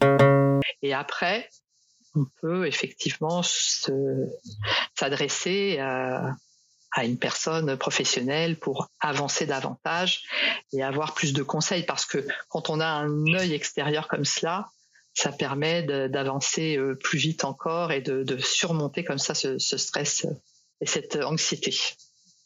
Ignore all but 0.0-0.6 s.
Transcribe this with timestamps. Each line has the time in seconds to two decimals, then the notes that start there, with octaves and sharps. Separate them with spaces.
0.01 C#3
0.19 C#3